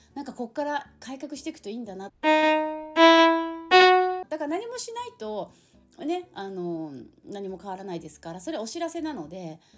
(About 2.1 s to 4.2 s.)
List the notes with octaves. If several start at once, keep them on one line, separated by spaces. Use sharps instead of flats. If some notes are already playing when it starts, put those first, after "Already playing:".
D#4
E4
F#4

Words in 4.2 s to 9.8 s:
だから何もしないとねあの何も変わらないですからそれお知らせなので